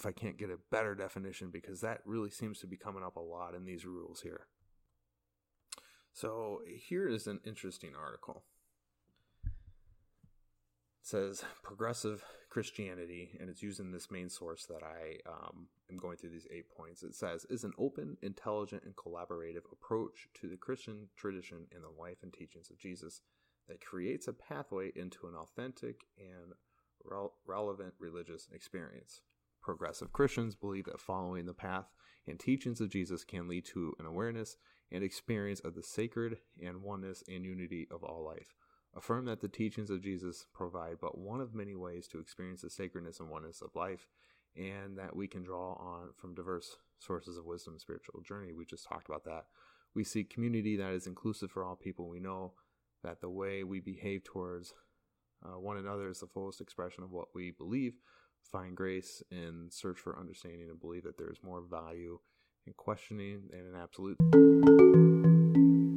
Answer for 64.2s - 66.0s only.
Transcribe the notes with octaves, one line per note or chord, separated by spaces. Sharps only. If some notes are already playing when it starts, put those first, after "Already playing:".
Already playing: E3
C#4 A4
C#4 A4
F#4
E3
E3
C#4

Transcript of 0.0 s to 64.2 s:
I can't get a better definition because that really seems to be coming up a lot in these rules here. So here is an interesting article. Says progressive Christianity, and it's using this main source that I um, am going through these eight points. It says is an open, intelligent, and collaborative approach to the Christian tradition and the life and teachings of Jesus that creates a pathway into an authentic and re- relevant religious experience. Progressive Christians believe that following the path and teachings of Jesus can lead to an awareness and experience of the sacred and oneness and unity of all life affirm that the teachings of Jesus provide but one of many ways to experience the sacredness and oneness of life, and that we can draw on from diverse sources of wisdom spiritual journey. We just talked about that. We seek community that is inclusive for all people. We know that the way we behave towards uh, one another is the fullest expression of what we believe. Find grace and search for understanding and believe that there is more value in questioning and an absolute